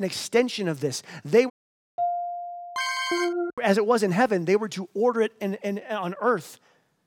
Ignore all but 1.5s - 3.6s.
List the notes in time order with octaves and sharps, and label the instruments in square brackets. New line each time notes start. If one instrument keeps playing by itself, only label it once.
[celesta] F5
[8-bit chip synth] C6 G6 C#7
[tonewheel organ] F4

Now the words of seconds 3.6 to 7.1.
as it was in heaven, they were to order it in, in, on earth.